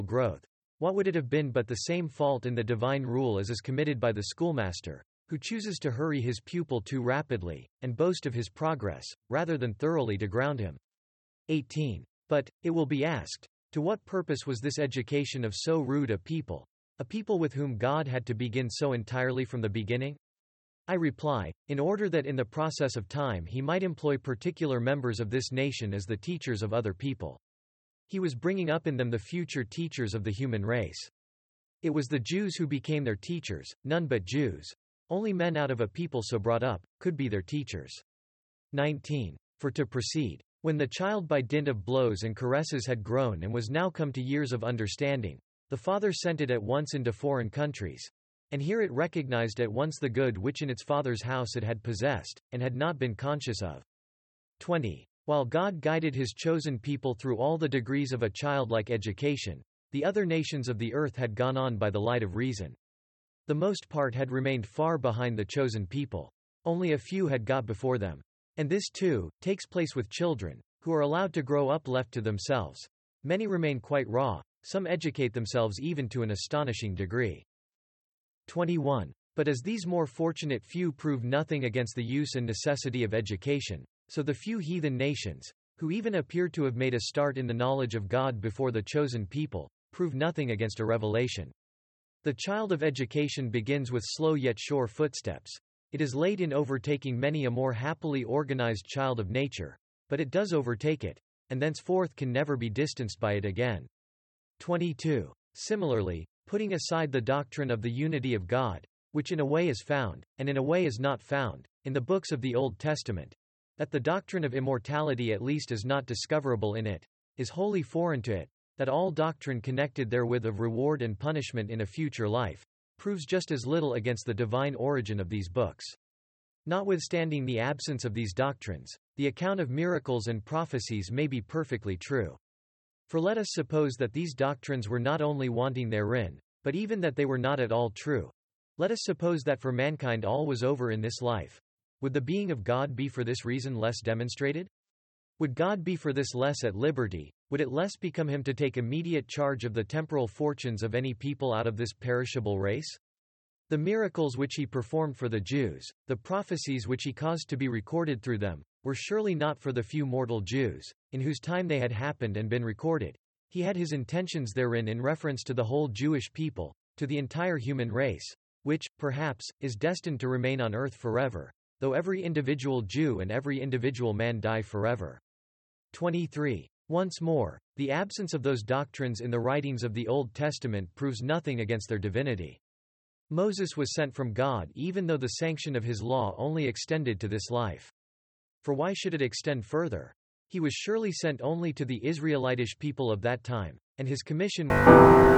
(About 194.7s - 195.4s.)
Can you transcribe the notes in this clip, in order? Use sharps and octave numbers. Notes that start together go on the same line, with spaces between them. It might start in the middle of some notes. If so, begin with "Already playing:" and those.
Already playing: G1
F2 C3 E3 B3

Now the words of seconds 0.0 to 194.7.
growth, what would it have been but the same fault in the divine rule as is committed by the schoolmaster, who chooses to hurry his pupil too rapidly, and boast of his progress, rather than thoroughly to ground him. 18. But, it will be asked, to what purpose was this education of so rude a people? A people with whom God had to begin so entirely from the beginning? I reply, in order that in the process of time he might employ particular members of this nation as the teachers of other people. He was bringing up in them the future teachers of the human race. It was the Jews who became their teachers, none but Jews. Only men out of a people so brought up, could be their teachers. 19. For to proceed. When the child by dint of blows and caresses had grown and was now come to years of understanding, the father sent it at once into foreign countries. And here it recognized at once the good which in its father's house it had possessed, and had not been conscious of. 20. While God guided his chosen people through all the degrees of a childlike education, the other nations of the earth had gone on by the light of reason. The most part had remained far behind the chosen people. Only a few had got before them. And this, too, takes place with children, who are allowed to grow up left to themselves. Many remain quite raw, some educate themselves even to an astonishing degree. 21. But as these more fortunate few prove nothing against the use and necessity of education, so the few heathen nations, who even appear to have made a start in the knowledge of God before the chosen people, prove nothing against a revelation. The child of education begins with slow yet sure footsteps. It is late in overtaking many a more happily organized child of nature, but it does overtake it, and thenceforth can never be distanced by it again. 22. Similarly, Putting aside the doctrine of the unity of God, which in a way is found, and in a way is not found, in the books of the Old Testament, that the doctrine of immortality at least is not discoverable in it, is wholly foreign to it, that all doctrine connected therewith of reward and punishment in a future life, proves just as little against the divine origin of these books. Notwithstanding the absence of these doctrines, the account of miracles and prophecies may be perfectly true. For let us suppose that these doctrines were not only wanting therein, but even that they were not at all true. Let us suppose that for mankind all was over in this life. Would the being of God be for this reason less demonstrated? Would God be for this less at liberty? Would it less become him to take immediate charge of the temporal fortunes of any people out of this perishable race? The miracles which he performed for the Jews, the prophecies which he caused to be recorded through them, were surely not for the few mortal Jews, in whose time they had happened and been recorded. He had his intentions therein in reference to the whole Jewish people, to the entire human race, which, perhaps, is destined to remain on earth forever, though every individual Jew and every individual man die forever. 23. Once more, the absence of those doctrines in the writings of the Old Testament proves nothing against their divinity. Moses was sent from God even though the sanction of his law only extended to this life. For why should it extend further? He was surely sent only to the Israelitish people of that time, and his commission